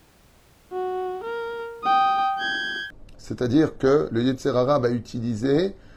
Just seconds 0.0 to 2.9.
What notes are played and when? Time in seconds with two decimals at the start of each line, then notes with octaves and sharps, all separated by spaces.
0.72 F#4
1.24 A#4
1.83 G5 D#6
2.38 G6 G#6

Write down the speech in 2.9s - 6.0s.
C'est-à-dire que le Yetzerara va utiliser